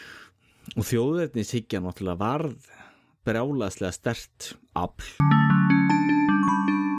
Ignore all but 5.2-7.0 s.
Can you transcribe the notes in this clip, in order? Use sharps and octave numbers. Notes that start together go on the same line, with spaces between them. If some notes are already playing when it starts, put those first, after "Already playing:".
Already playing: D3 F#3 C#4 A5
A3
F#3
C#4
D4 A5
D4
G3
C#6
G3 B5
D4